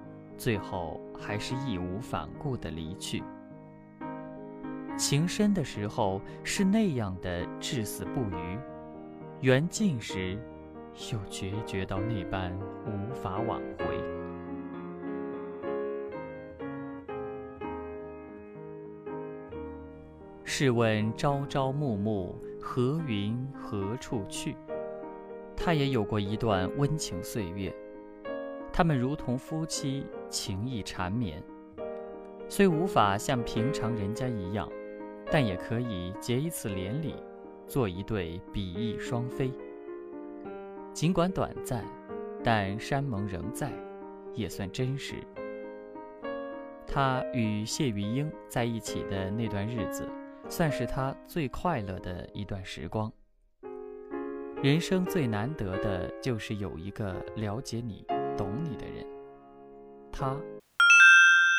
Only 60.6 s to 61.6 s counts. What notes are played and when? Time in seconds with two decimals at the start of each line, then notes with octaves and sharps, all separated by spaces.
60.80 F6
60.90 E7
61.00 G6